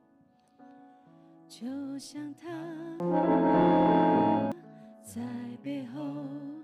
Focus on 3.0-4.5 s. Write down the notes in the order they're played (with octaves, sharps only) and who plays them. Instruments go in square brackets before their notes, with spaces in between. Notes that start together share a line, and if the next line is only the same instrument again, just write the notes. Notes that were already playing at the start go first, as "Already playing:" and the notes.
Already playing: [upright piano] F3
[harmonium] C#4 D#4
[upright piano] A3 C4 E4 [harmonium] C#4 D#4
[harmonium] C#4 D#4
[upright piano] F3
A3 C4 E4
A2